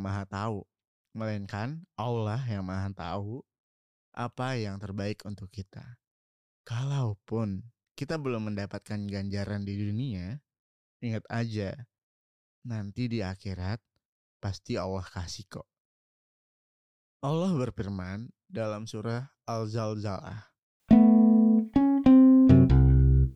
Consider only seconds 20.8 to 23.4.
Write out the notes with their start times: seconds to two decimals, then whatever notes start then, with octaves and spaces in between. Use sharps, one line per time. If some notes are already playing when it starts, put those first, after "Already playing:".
20.91 A3 B3
21.76 C#4
22.06 C4
22.49 F#2 C3
22.70 C2